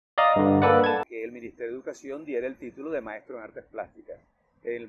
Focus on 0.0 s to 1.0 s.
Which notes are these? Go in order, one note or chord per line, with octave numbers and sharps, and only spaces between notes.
D5 D#5 F5 A#5 D#6
G2 D3
A#3 A4 B4 D5 F#5
A5 G#6